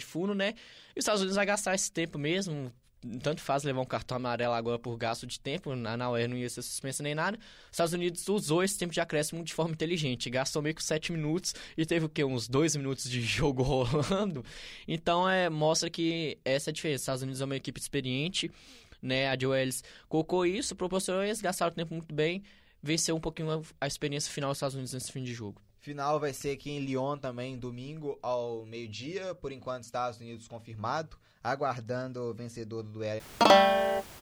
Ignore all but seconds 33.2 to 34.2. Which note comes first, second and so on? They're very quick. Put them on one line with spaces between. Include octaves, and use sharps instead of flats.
A#3 A3 G3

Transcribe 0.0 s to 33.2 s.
de fundo, né? E os Estados Unidos vai gastar esse tempo mesmo, tanto faz levar um cartão amarelo agora por gasto de tempo, na Nauer não ia ser suspensa nem nada. Os Estados Unidos usou esse tempo de acréscimo de forma inteligente, gastou meio que 7 minutos e teve o quê? Uns 2 minutos de jogo rolando. Então é, mostra que essa é a diferença. Os Estados Unidos é uma equipe experiente, né? A Joe Ellis colocou isso, proporcionou eles, gastaram o tempo muito bem, venceu um pouquinho a, experiência final dos Estados Unidos nesse fim de jogo. Final vai ser aqui em Lyon também, domingo ao meio-dia. Por enquanto, Estados Unidos confirmado, aguardando o vencedor do duelo